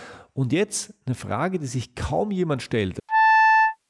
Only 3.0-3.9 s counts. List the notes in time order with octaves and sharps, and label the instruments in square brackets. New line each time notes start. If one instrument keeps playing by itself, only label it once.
[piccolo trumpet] A5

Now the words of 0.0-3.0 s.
Und jetzt eine Frage, die sich kaum jemand stellt.